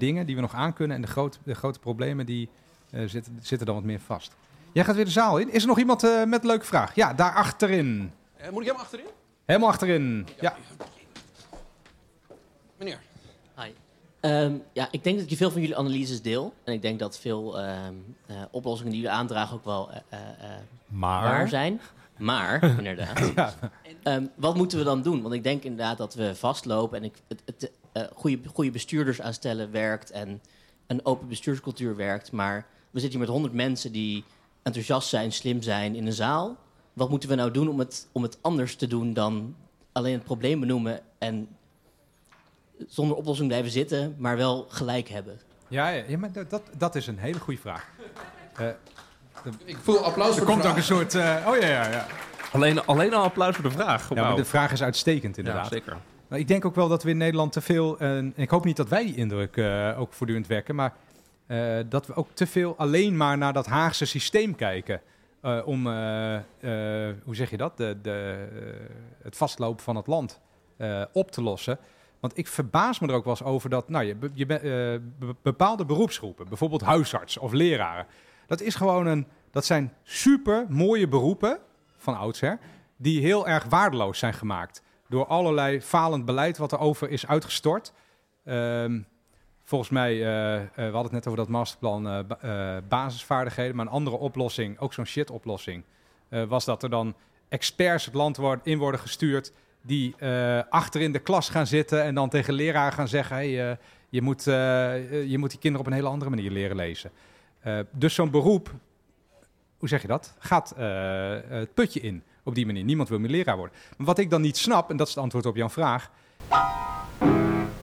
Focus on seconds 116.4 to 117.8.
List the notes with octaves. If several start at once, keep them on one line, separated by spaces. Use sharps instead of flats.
F5 G5 A#5 B5 D#6 F6
G#2 C3 E3 G#3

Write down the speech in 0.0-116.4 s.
dingen die we nog aankunnen. En de, groot, de grote problemen die eh, zitten, zitten dan wat meer vast. Jij gaat weer de zaal in. Is er nog iemand eh, met een leuke vraag? Ja, daar achterin. Eh, moet ik hem achterin? Helemaal achterin. Ja. Meneer. Hi. Ehm, ja, ik denk dat ik veel van jullie analyses deel. En ik denk dat veel ehm, eh, oplossingen die jullie aandragen ook wel eh, eh, Maar? waar zijn. Maar, inderdaad. Ehm, wat moeten we dan doen? Want ik denk inderdaad dat we vastlopen en ik, het, het, goede, goede bestuurders aanstellen werkt en een open bestuurscultuur werkt. Maar we zitten hier met honderd mensen die enthousiast zijn, slim zijn in een zaal. Wat moeten we nou doen om het, om het anders te doen dan alleen het probleem benoemen en zonder oplossing blijven zitten, maar wel gelijk hebben? Ja, ja, ja, maar dat, dat, is een hele goede vraag. Eh, Ik voel applaus er voor de komt ook een soort... eh, oh ja, ja, ja. Alleen, alleen al applaus voor de vraag. Ja, maar de vraag is uitstekend inderdaad. Ja, zeker. Maar ik denk ook wel dat we in Nederland te veel... en ik hoop niet dat wij die indruk eh, ook voortdurend wekken... maar eh, dat we ook te veel alleen maar naar dat Haagse systeem kijken... eh, om, eh, eh, hoe zeg je dat, de, de, eh, het vastlopen van het land eh, op te lossen. Want ik verbaas me er ook wel eens over dat nou, je, je, eh, be- bepaalde beroepsgroepen, bijvoorbeeld huisarts of leraren... dat, is gewoon een, dat zijn super mooie beroepen van oudsher... die heel erg waardeloos zijn gemaakt door allerlei falend beleid wat er over is uitgestort. Ehm, volgens mij, eh, we hadden het net over dat masterplan ba- basisvaardigheden, maar een andere oplossing, ook zo'n shit oplossing, was dat er dan experts het land in worden gestuurd die eh, achter in de klas gaan zitten en dan tegen leraar gaan zeggen, hey, eh, je, moet, eh, je moet die kinderen op een hele andere manier leren lezen. Dus zo'n beroep, hoe zeg je dat, gaat het putje in op die manier. Niemand wil meer leraar worden. Maar wat ik dan niet snap, en dat is het antwoord op jouw vraag,